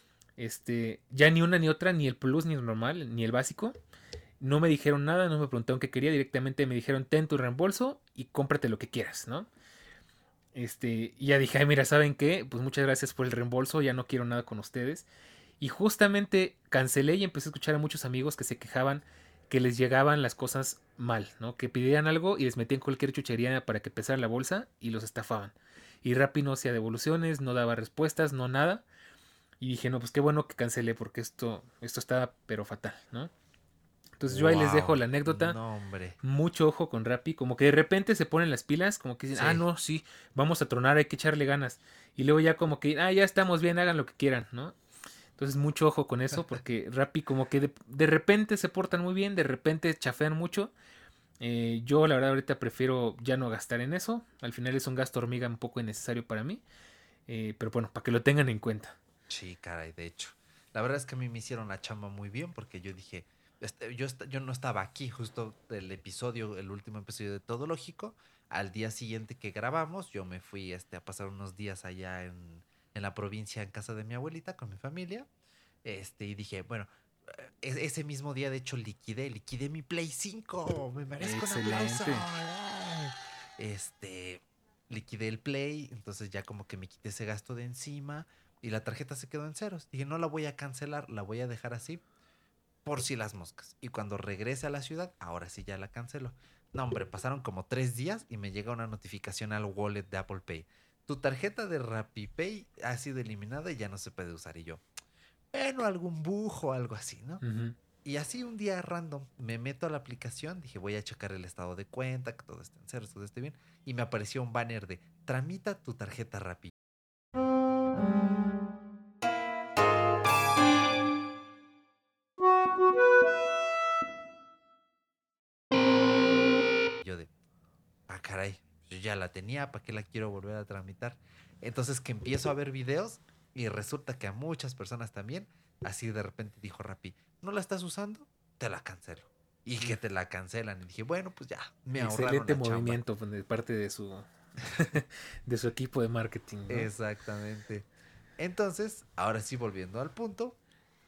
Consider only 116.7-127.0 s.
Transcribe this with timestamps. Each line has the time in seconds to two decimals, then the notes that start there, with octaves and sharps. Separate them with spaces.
117.34 C4
117.97 G3 G#3
119.22 A#3 E4
119.77 G#2 G#3 F4 A4 A#4
120.24 C#3 G#5 A5 D6
120.57 A2 C4 D4 C5
122.41 F#4
122.78 F#4
122.95 B4
123.25 E5
125.72 C4 A#4 C5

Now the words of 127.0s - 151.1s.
Yo de, ah, caray, yo ya la tenía, ¿para qué la quiero volver a tramitar? Entonces que empiezo a ver videos y resulta que a muchas personas también, así de repente dijo Rappi, ¿no la estás usando? Te la cancelo y que te la cancelan. Y dije, bueno, pues ya, me ahorraron Excelente movimiento de parte de su, de su equipo de marketing. Exactamente. Entonces, ahora sí, volviendo al punto,